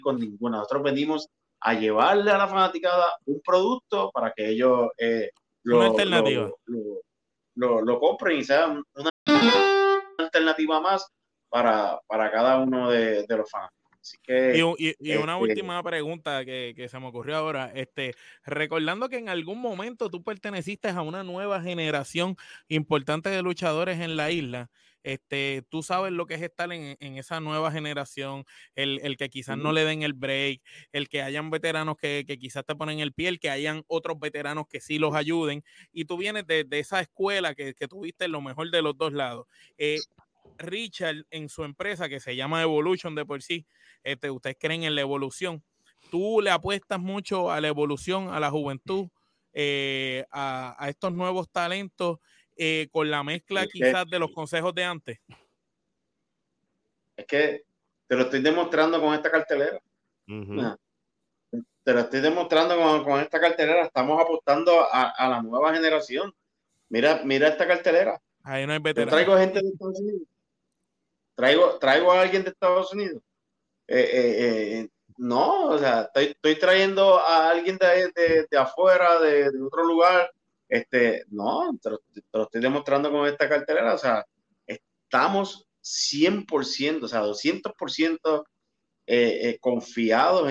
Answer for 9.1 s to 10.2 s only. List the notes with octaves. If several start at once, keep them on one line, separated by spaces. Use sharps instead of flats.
D4
G#4
A#3
B4
G4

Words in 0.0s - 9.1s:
con ninguna, nosotros venimos a llevarle a la fanaticada un producto para que ellos eh, lo, lo, lo, compren y sea una